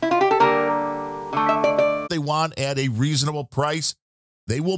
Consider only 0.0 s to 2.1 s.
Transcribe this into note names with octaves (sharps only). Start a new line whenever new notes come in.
E4
F4
G4
A4
D3 G3 A#3 A#4
D3 A3
E5
D5
D5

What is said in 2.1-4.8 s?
they want at a reasonable price, they will